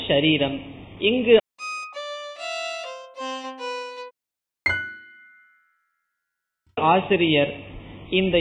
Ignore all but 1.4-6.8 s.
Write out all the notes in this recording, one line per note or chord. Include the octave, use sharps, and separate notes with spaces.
D#6
D5
E5 F5
C5
C4 C5
B4
F#6 C7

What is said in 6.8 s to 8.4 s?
ஆசிரியர் இந்த